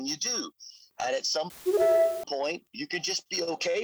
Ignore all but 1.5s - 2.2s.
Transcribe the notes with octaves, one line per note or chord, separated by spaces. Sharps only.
F#4
G#4
E5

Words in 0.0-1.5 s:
you do. And at some